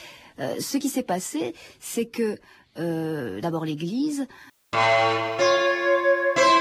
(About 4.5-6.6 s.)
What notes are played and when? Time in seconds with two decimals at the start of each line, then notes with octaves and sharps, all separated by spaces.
4.73 A2
5.39 F4 C#5
6.36 E4 C5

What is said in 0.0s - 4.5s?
Euh, ce qui s'est passé, c'est que euh, d'abord l'Église